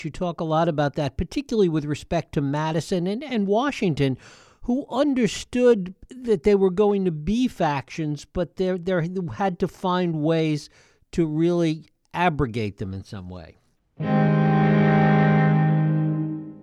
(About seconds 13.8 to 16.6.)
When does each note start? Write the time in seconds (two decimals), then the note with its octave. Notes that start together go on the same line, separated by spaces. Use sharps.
14.00 G2 D#3 G#3 C4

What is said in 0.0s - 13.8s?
You talk a lot about that, particularly with respect to Madison and, and Washington, who understood that they were going to be factions, but they they had to find ways to really abrogate them in some way.